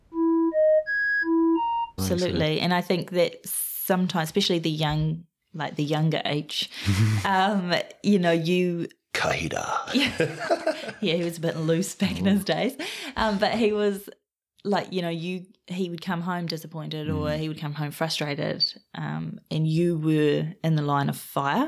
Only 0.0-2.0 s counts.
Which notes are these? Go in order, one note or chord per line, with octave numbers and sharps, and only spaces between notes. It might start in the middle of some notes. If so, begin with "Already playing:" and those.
E4
D#5
G#6
E4
A#5